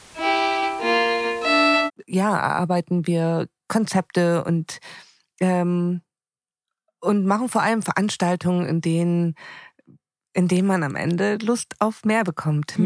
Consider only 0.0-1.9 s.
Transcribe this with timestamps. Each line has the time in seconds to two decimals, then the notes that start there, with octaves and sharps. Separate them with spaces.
0.17 E4 G4
0.80 A#3 F4
1.42 D4 E5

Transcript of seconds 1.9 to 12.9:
ja erarbeiten wir Konzepte und ähm, und machen vor allem Veranstaltungen, in denen indem man am Ende Lust auf mehr bekommt mhm.